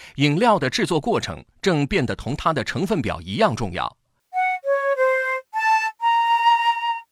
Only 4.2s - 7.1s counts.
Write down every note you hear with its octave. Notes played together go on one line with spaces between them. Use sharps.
F#5
C#5
C5
A5
A#5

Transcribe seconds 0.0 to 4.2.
饮料的制作过程正变得同它的成分表一样重要。